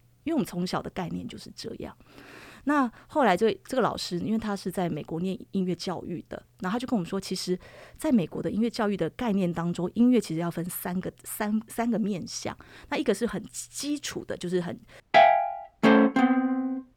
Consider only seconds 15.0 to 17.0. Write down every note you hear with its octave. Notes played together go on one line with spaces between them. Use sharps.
E5 F5 G5 G#5
A3 C#4 A4 C5
B3 C4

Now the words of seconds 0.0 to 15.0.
因为我们从小的概念就是这样。那后来这个这个老师，因为他是在美国念音乐教育的，然后他就跟我们说，其实在美国的音乐教育的概念当中，音乐其实要分三个三三个面向。那一个是很基础的，就是很